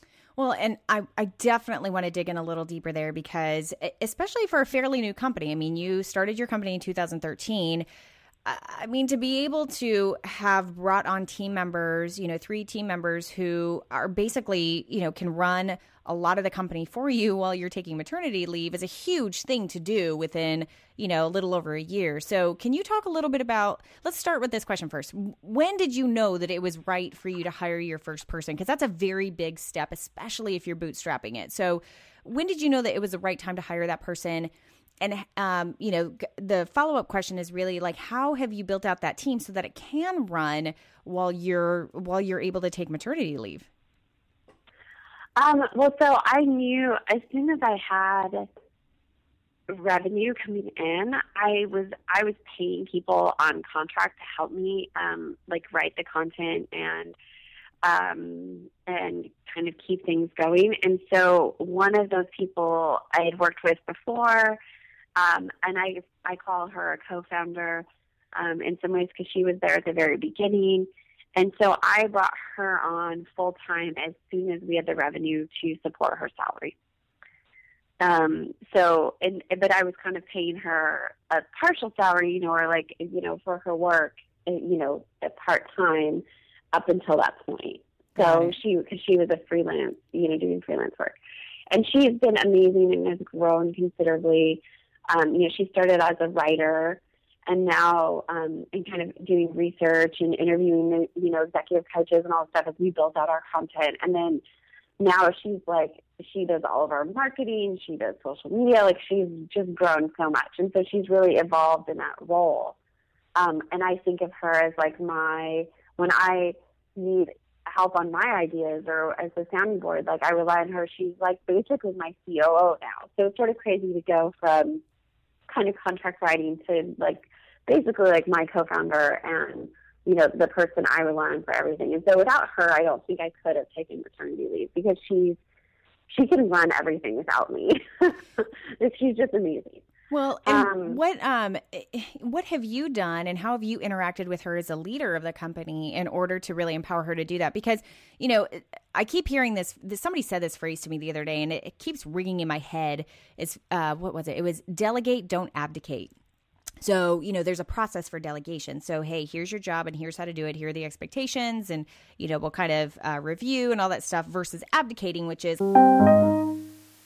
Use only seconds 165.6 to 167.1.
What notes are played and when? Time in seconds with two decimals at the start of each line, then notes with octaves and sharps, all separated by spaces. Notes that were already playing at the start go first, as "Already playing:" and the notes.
Already playing: G3
165.75 C4 G5
165.99 G#2
166.06 D#5
166.22 D#4